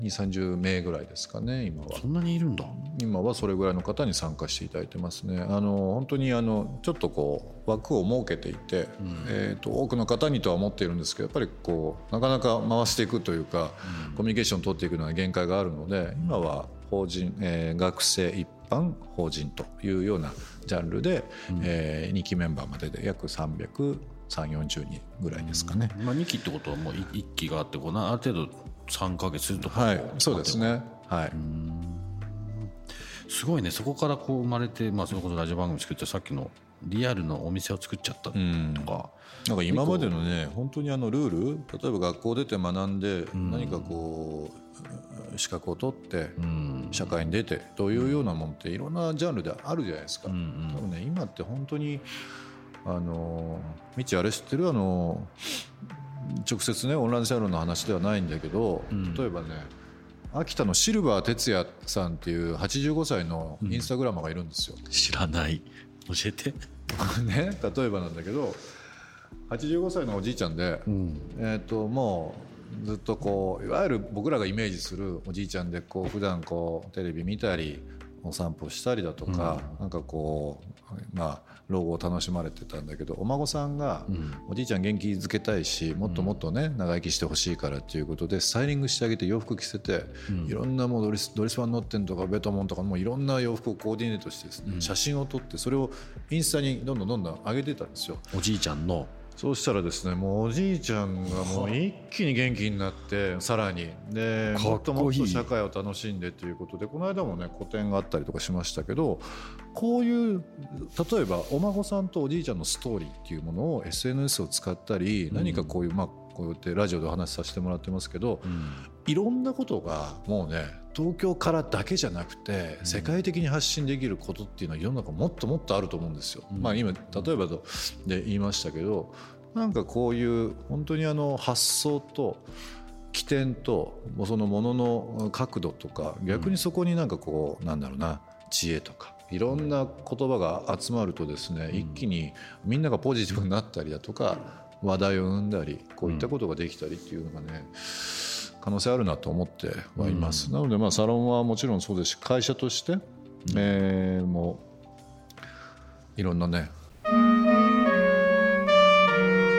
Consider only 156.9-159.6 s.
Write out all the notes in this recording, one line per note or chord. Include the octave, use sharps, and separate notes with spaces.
G#3 A#3 D#5
A3 B3 D#5
F#3 G#3 C#5
G3 A3
F#3 G#3 D5
E3 F#3 A#4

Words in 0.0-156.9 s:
230名ぐらいですかね今は。そんなにいるんだ。今はそれぐらいの方に参加していただいてますね。あの本当にあのちょっとこう枠を設けていて、えーっと多くの方にとは思っているんですけどやっぱりこうなかなか回していくというか、コミュニケーションを取っていくのは限界があるので今は法人、えー学生一般法人というようなジャンルで、え2期メンバーまでで約300 3 4 0人ぐらいですかね。まあ、2期ってことはもう1期があってこうなある程度 3か月とか。はい、そうですね。はい。すごいね。そこからこう生まれて、まあ、それこそラジオ番組作ってさっきのリアルのお店を作っちゃったとか、なんか今までのね本当にあのルール例えば学校出て学んで何かこう資格を取って社会に出てというようなもんっていろんなジャンルであるじゃないですか。多分ね今って本当にあの未知あれ知ってる？あの直接ねオンラインサロンの話ではないんだけど、例えばね 秋田のシルバー哲也さんっていう85歳のインスタグラマーがいるんですよ。知らない。教えて。ね、例えばなんだけど 85歳のおじいちゃんで、えー、ともうずっとこういわゆる僕らがイメージするおじいちゃんでこう普段こうテレビ見たりお散歩したりだとか、なんかこうまあ老後を楽しまれてたんだけどお孫さんが、おじいちゃん元気づけたいしもっともっとね長生きしてほしいからっていうことでスタイリングしてあげて洋服着せて、いろんなもうドリスドリスファン乗ってんとかベトモンとかもういろんな洋服をコーディネートしてですね、写真を撮ってそれをインスタにどんどんどんどん上げてたんですよ。おじいちゃんのそうしたらですねもうおじいちゃんがもう一気に元気になってさらに。でもっともっと社会を楽しんでということでこの間もね個展があったりとかしましたけどこういう 例えばお孫さんとおじいちゃんのストーリーっていうものを SNS を使ったり何かこういう、まあこうやってラジオでお話しさせてもらってますけど、いろんなことがもうね東京からだけじゃなくて世界的に発信できることっていうのは世の中もっともっとあると思うんですよ。まあ、今例えばとで言いましたけどなんかこういう本当にあの発想と起点とそのものの角度とか逆にそこになんかこうなんだろうな知恵とかいろんな言葉が集まるとですね一気にみんながポジティブになったりだとか話題を生んだりこういったことができたりっていうのがね可能性あるなと思ってはいます。なのでまあサロンはもちろんそうですし会社としてえーもういろんなね